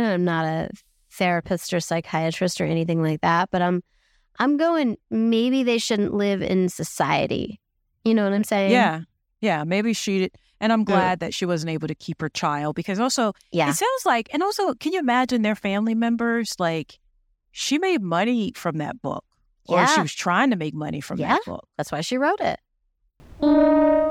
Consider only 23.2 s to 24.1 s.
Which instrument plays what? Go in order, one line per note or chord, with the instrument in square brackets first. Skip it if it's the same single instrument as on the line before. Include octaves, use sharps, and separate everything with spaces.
[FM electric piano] D4 [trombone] D#4